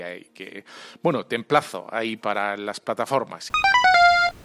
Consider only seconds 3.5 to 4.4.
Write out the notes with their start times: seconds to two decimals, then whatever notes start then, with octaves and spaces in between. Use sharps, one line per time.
3.54 D#6
3.64 G5
3.74 B5
3.84 F#5
3.94 F5